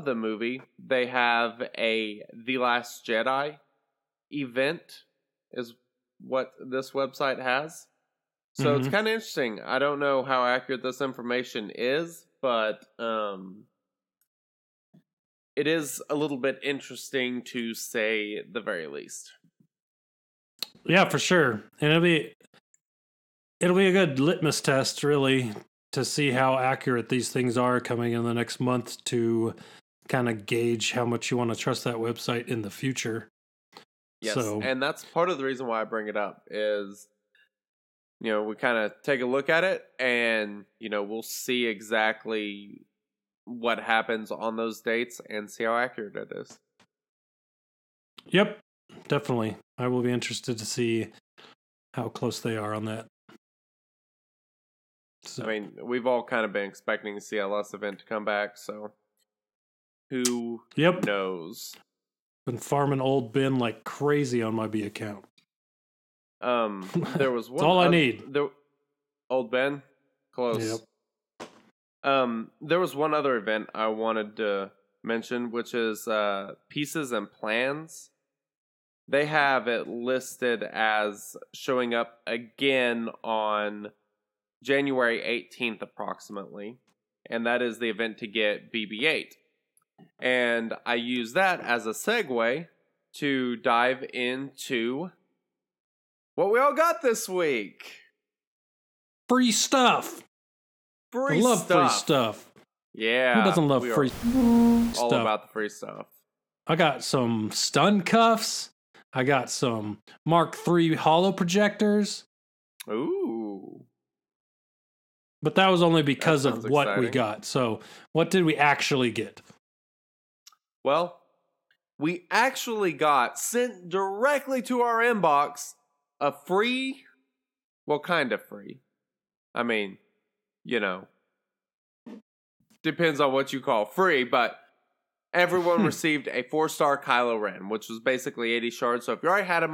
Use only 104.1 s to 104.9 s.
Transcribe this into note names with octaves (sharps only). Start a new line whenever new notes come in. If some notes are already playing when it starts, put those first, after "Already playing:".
A#3
C4
A#3